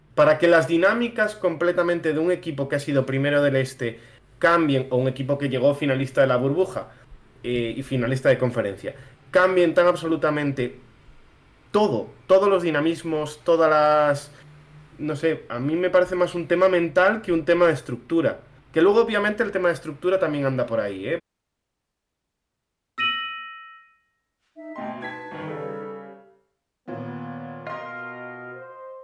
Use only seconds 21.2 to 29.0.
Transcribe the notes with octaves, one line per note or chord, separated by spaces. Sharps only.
E6 A#6 D#7 F#7
D#4 E5
D2 B2 D#5 G5 C6
D#4 B4 A5 G#6 B6
G1 D#3 D#4
C#3 G3 A4
D#2 A#2 B3
B2 F4 A#4 D#5 C6
C5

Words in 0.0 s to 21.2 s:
para que las dinámicas completamente de un equipo que ha sido primero del este cambien, o un equipo que llegó finalista de la burbuja eh, y finalista de conferencia, cambien tan absolutamente todo, todos los dinamismos, todas las... No sé, a mí me parece más un tema mental que un tema de estructura. Que luego obviamente el tema de estructura también anda por ahí, ¿eh?